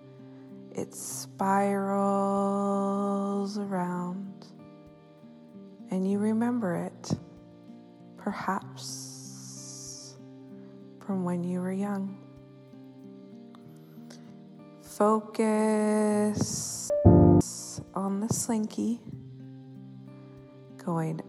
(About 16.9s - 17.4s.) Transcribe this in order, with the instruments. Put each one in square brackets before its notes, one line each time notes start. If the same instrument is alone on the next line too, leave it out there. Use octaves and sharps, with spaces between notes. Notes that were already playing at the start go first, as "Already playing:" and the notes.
Already playing: [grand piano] D5
G1 G2 F3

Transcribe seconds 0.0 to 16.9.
It spirals around, and you remember it, perhaps from when you were young. Focus